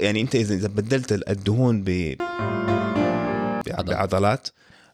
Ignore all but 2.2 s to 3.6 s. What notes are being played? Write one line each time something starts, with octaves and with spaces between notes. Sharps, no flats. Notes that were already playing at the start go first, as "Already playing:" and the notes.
Already playing: F4
A2 G3
A2 G3 F4
A#2 F3 D4
A#2 G3